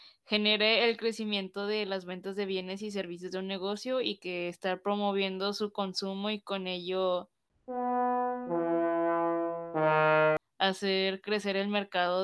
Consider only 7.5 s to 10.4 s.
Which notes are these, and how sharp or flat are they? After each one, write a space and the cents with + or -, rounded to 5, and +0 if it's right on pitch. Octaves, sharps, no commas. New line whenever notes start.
B3 +5
E3 +35
D#3 -5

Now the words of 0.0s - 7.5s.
genere el crecimiento de las ventas de bienes y servicios de un negocio y que estar promoviendo su consumo y con ello